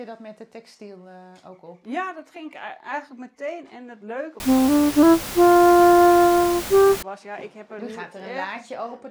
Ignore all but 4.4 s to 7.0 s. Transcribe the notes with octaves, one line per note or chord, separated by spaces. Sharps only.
C4
D4
D4
E4
F4
G4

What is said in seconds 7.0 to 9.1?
was, ja, ik heb er Nu gaat er een echt, laadje open,